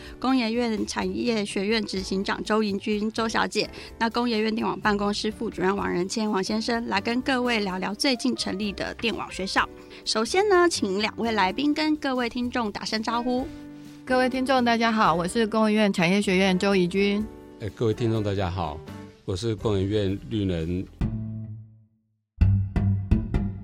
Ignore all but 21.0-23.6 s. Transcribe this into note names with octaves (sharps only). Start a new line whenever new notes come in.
A2
G2
G2
A2
G2